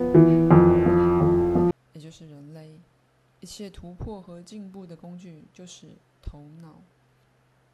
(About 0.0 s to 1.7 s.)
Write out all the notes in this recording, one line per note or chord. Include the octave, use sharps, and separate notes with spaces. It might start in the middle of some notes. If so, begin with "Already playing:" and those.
Already playing: F3 B3
E3
F2
F3
F2
F3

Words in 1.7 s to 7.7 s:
也就是人类。一切突破和进步的工具就是头脑，